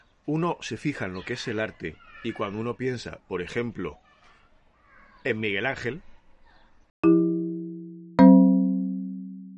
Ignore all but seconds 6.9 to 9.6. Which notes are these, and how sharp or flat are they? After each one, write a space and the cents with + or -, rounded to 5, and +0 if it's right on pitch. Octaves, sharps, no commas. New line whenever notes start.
F3 +0 E4 +0 G4 +35
F#3 +40 C4 +20 C5 -15